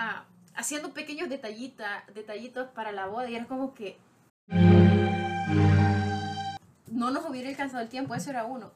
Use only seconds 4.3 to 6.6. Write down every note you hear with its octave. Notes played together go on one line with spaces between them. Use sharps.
G2 F3 G#3 G5
G2 D#3 G#3 G5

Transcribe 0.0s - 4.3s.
haciendo pequeños detallita, detallitos para la boda y era como que